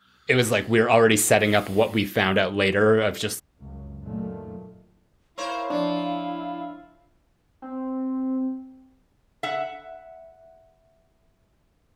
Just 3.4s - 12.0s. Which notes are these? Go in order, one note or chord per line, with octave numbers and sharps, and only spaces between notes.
C#2 F#2
F#2 A#2 D#3 A3
E4 A#4 C5 C#5 F5
F3 D4
C4
E5 F#5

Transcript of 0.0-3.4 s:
It was like we are already setting up what we found out later of just